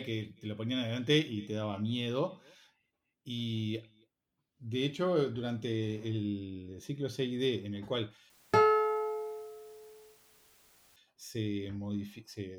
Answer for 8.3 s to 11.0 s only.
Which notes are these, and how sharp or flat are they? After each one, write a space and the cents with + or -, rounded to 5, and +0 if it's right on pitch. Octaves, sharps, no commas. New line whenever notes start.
A4 -35 F5 -5